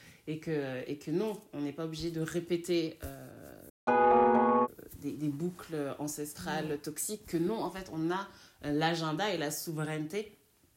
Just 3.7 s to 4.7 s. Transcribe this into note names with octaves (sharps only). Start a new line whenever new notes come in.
B2 G#4 B4
A#3
B2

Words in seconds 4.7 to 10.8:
des, des boucles ancestrales toxiques, que non, en fait, on a l'agenda et la souveraineté.